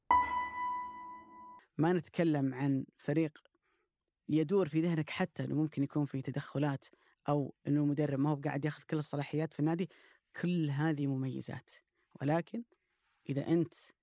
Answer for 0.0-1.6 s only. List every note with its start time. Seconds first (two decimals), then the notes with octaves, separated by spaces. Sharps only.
0.11 B5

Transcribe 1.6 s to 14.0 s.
ما نتكلم عن فريق يدور في ذهنك حتى إنه ممكن يكون في تدخلات أو إنه المدرب ما هو قاعد ياخذ كل الصلاحيات في النادي. كل هذه مميزات. ولكن إذا أنت